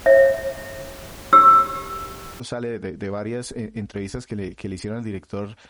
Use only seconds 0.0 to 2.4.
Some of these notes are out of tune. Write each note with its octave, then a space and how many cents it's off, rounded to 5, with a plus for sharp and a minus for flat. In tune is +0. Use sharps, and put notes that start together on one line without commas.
C#5 -35 E5 +0
G4 +5 E6 +10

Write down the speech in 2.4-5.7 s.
sale de, varias eh, entrevistas que le, que le hicieron al director